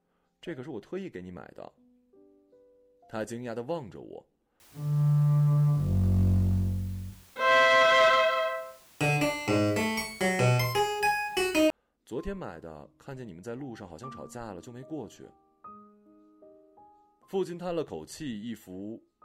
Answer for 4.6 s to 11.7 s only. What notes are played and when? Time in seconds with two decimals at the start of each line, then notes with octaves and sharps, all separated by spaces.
4.77 D3
5.81 F#1
7.39 C5 E5
9.01 D3
9.21 D4
9.48 G#2
9.76 A3
9.97 C#6
10.21 F#3
10.39 B2
10.60 C6
10.75 G#4
11.03 G#5
11.37 F#4
11.55 D#4